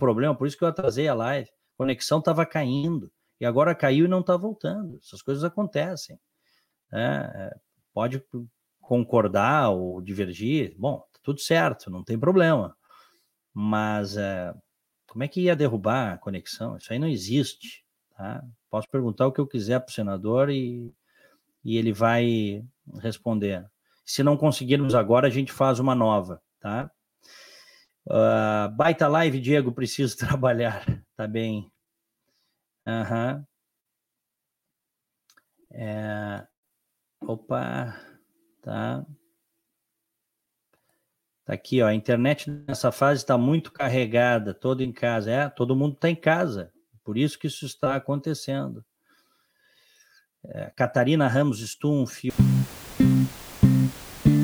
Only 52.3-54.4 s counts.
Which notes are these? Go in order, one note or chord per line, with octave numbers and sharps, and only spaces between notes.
C3 G3 C4
C3 G3 C4
C3 G3 C4
D3 A3 D4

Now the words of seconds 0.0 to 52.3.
problema, por isso que eu atrasei a live. A conexão estava caindo e agora caiu e não está voltando. Essas coisas acontecem. É, pode concordar ou divergir, bom, tá tudo certo, não tem problema. Mas é, como é que ia derrubar a conexão? Isso aí não existe. Tá? Posso perguntar o que eu quiser para o senador e, e ele vai responder. Se não conseguirmos agora, a gente faz uma nova, tá? Uh, baita live, Diego, preciso trabalhar. Tá bem. Aham. Uhum. É... Opa, tá. Tá aqui, ó. A internet nessa fase está muito carregada, todo em casa. É, todo mundo está em casa. Por isso que isso está acontecendo. É, Catarina Ramos Stumpf,